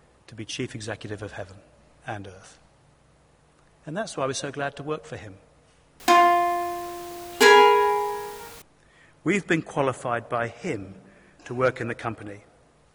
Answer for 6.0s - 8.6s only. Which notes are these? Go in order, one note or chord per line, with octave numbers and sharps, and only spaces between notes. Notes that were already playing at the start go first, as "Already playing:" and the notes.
F4
G#4 A#4 G#5 B5